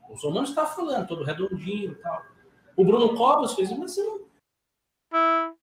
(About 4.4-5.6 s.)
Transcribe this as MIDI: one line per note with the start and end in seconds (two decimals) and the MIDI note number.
5.14 5.47 64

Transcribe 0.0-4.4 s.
O russomano está falando, todo redondinho e tal. O Bruno Covas fez, mas você não,